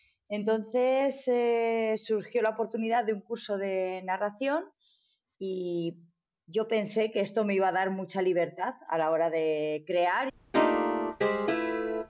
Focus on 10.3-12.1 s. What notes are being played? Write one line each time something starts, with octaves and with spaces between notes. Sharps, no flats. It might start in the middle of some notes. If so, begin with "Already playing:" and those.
A3 A#3 D4 D#4 F4 G4
G3 G#3 G4 G#4 C5
A3 E4 F4 B4